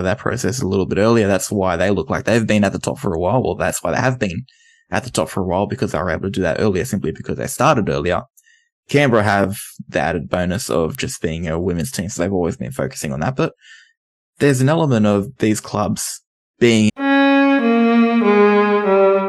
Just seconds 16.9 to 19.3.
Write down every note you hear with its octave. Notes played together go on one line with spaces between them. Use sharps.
C#4
A#3
G#3
G3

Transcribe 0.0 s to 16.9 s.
that process a little bit earlier. That's why they look like they've been at the top for a while. Well, that's why they have been at the top for a while because they were able to do that earlier simply because they started earlier. Canberra have the added bonus of just being a women's team. So they've always been focusing on that. But there's an element of these clubs being